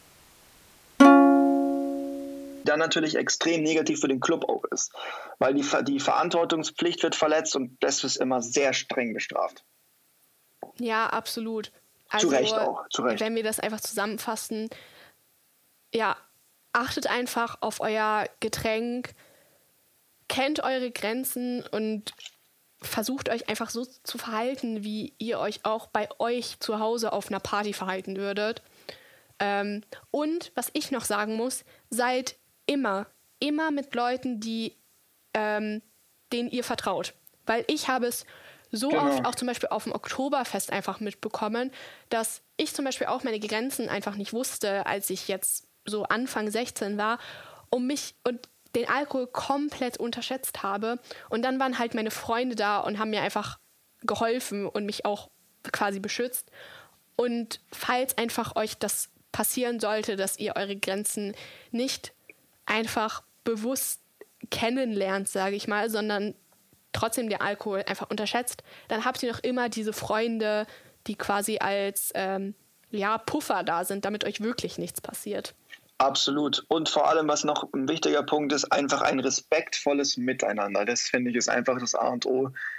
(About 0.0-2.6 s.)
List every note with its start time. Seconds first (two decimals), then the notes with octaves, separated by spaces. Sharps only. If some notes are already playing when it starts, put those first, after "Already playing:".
1.00 C#4 F4